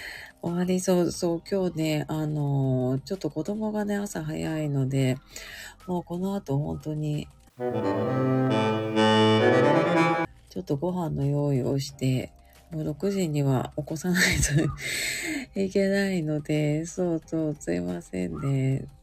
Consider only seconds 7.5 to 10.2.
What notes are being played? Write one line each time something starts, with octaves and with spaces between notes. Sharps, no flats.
B2
A2
G2
A2
C3
A2
A2
B2
C3
D3
E3
F3
E3